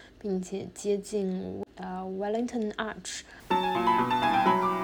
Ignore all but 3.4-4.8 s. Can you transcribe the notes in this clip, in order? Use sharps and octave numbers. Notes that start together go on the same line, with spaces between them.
F#3 A5
G#5
A#2
B5
B2
A5
C2 G#5
G5
F#3 B5
D6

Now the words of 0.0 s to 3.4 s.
并且接近呃 Wellington Arch。